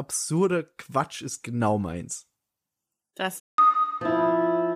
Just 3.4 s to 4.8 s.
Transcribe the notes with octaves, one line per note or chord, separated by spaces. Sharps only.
D#6
F3 E4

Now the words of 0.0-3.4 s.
absurder Quatsch ist genau meins. Das